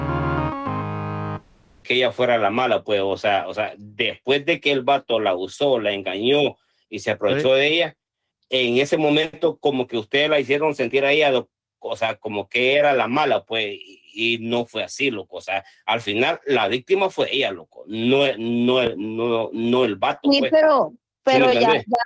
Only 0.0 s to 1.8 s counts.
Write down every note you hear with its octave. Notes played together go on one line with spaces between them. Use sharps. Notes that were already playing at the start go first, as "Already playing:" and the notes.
Already playing: D#2 C#3
F4
F4
D#4
C#4
G#2 D#3 C4